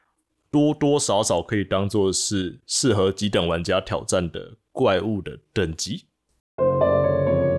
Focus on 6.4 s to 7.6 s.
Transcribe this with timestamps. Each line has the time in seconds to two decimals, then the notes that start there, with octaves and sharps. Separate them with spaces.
6.58 F#1 C5
6.81 F#1 D5
7.03 D3 C#5
7.26 F2 C#5